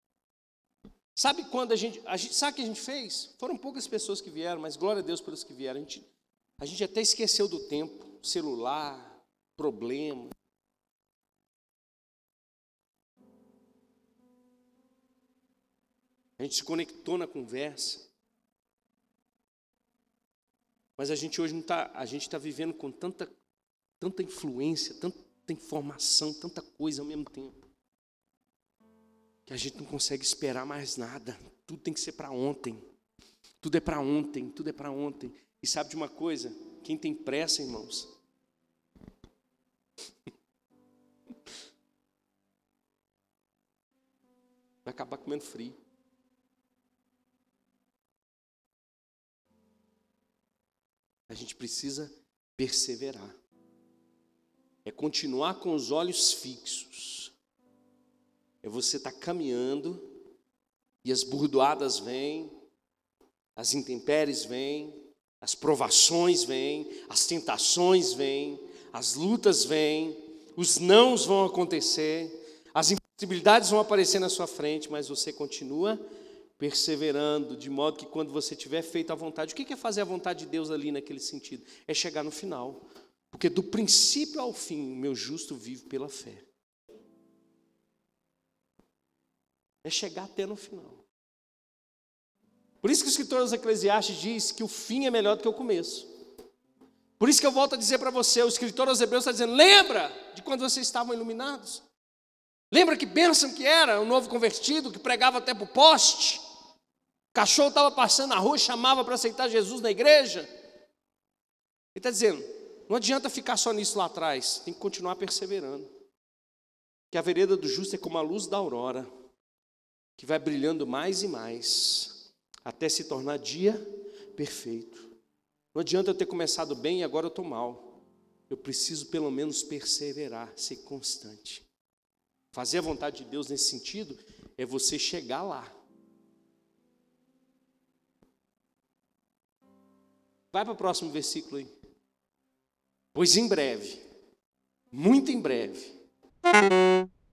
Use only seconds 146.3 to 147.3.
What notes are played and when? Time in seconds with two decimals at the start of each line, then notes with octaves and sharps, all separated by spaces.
146.45 F4
146.53 G#3
146.62 G3
146.70 F#3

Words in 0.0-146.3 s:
Sabe quando a gente, a gente, sabe o que a gente fez? Foram poucas pessoas que vieram, mas glória a Deus pelos que vieram. A gente, a gente até esqueceu do tempo, celular, problema. A gente se conectou na conversa. Mas a gente hoje não está, a gente está vivendo com tanta, tanta influência, tanta informação, tanta coisa ao mesmo tempo que a gente não consegue esperar mais nada. Tudo tem que ser para ontem. Tudo é para ontem, tudo é para ontem. E sabe de uma coisa? Quem tem pressa, irmãos, vai acabar comendo frio. A gente precisa perseverar. É continuar com os olhos fixos é você estar tá caminhando e as burdoadas vêm, as intempéries vêm, as provações vêm, as tentações vêm, as lutas vêm, os nãos vão acontecer, as impossibilidades vão aparecer na sua frente, mas você continua perseverando, de modo que quando você tiver feito a vontade, o que é fazer a vontade de Deus ali naquele sentido? É chegar no final, porque do princípio ao fim, o meu justo vive pela fé. É chegar até no final. Por isso que o escritor dos Eclesiastes diz que o fim é melhor do que o começo. Por isso que eu volto a dizer para você, o escritor aos Hebreus está dizendo: lembra de quando vocês estavam iluminados? Lembra que bênção que era um novo convertido que pregava até para o poste? O cachorro estava passando na rua chamava para aceitar Jesus na igreja. Ele está dizendo: não adianta ficar só nisso lá atrás, tem que continuar perseverando. Que a vereda do justo é como a luz da aurora que vai brilhando mais e mais, até se tornar dia perfeito. Não adianta eu ter começado bem e agora eu estou mal. eu preciso pelo menos perseverar, ser constante. Fazer a vontade de Deus nesse sentido é você chegar lá. Vai para o próximo versículo aí. Pois em breve, muito em breve,